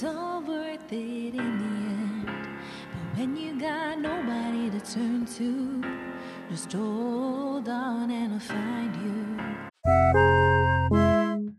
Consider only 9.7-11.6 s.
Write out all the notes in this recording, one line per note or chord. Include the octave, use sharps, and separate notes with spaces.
F1 C3 E5 F#5
G#4 C5 A#5
G#3 E4 E5 C6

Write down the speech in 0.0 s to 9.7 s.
all worth it in the. When you got nobody to turn to, just hold on and I'll find you.